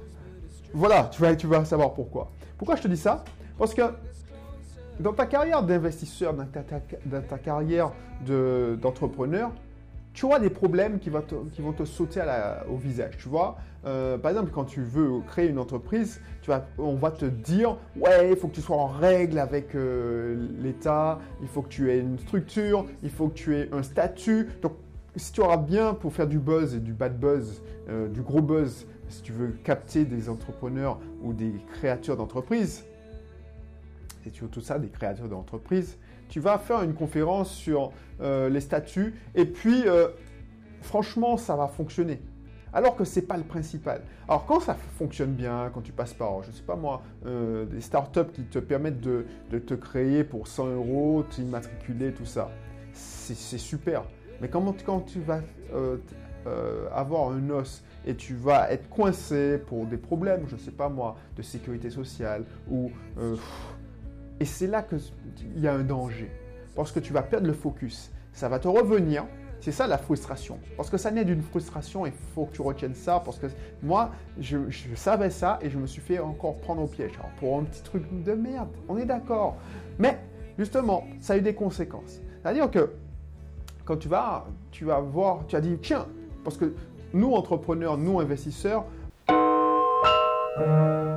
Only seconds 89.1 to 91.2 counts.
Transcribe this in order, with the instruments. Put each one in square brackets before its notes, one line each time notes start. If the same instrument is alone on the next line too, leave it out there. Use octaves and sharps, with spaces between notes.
[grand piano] D#4 [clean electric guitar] A4 B4 F#5 [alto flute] C6
[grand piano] D#5 E6 F7
[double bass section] D#3 [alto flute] D5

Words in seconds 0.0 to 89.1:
Voilà, tu vas, tu vas savoir pourquoi. Pourquoi je te dis ça? Parce que dans ta carrière d'investisseur, dans ta, carrière d'entrepreneur, tu auras des problèmes qui, vont te, sauter au visage. Tu vois, euh, par exemple, quand tu veux créer une entreprise, on va te dire ouais, il faut que tu sois en règle avec euh, l'État, il faut que tu aies une structure, il faut que tu aies un statut. Donc, si tu auras bien pour faire du buzz et du bad buzz, euh, du gros buzz, si tu veux capter des entrepreneurs ou des créateurs d'entreprises, et tu veux tout ça, des créateurs d'entreprises, tu vas faire une conférence sur euh, les statuts et puis euh, franchement ça va fonctionner. Alors que ce n'est pas le principal. Alors quand ça fonctionne bien, quand tu passes par, je sais pas moi, euh, des startups qui te permettent de, te créer pour 100 euros, t'immatriculer, tout ça, c'est super. Mais quand, quand tu vas avoir un os et tu vas être coincé pour des problèmes, je ne sais pas moi, de sécurité sociale ou et c'est là qu'il y a un danger. Parce que tu vas perdre le focus. Ça va te revenir. C'est ça la frustration. Parce que ça naît d'une frustration, il faut que tu retiennes ça. Parce que moi, je, savais ça et je me suis fait encore prendre au piège. Pour un petit truc de merde, on est d'accord. Mais justement, ça a eu des conséquences. C'est-à-dire que quand tu vas, tu vas voir, tu as dit, tiens, parce que nous, entrepreneurs, nous, investisseurs,